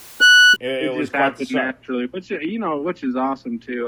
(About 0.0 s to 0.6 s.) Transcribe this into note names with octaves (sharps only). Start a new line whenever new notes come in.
F#6